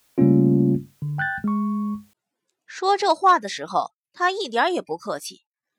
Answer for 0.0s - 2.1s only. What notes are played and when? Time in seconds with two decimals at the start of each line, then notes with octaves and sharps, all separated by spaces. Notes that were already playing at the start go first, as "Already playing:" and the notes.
0.18 C#3 G3 A3 A#3 C#4 F4
1.02 D3
1.18 G5 F#6 G6 A6
1.44 G#3 C#6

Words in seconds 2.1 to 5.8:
说这话的时候，他一点也不客气。